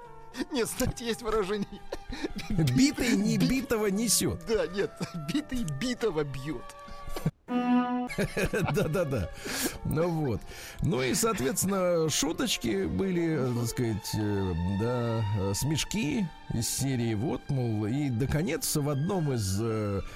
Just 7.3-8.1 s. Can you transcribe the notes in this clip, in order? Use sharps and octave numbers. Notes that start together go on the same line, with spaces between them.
B3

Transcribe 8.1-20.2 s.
Да-да-да. Ну вот. Ну и, соответственно, шуточки были, так сказать, э, да, смешки из серии. Вот, мол, и, наконец, в одном из, э,